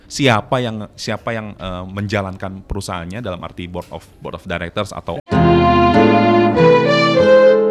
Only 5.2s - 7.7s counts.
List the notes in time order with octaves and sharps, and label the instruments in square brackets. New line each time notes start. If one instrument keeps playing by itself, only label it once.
[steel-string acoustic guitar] E2 C3 G#3 [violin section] F4
[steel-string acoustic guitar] A2 G#3 D4
[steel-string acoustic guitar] C3 E3 A3 [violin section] B4
[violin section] D5
[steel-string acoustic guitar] G#3 D4 A4 [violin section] C5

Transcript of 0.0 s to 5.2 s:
Siapa yang siapa yang eh, menjalankan perusahaannya dalam arti board of board of directors atau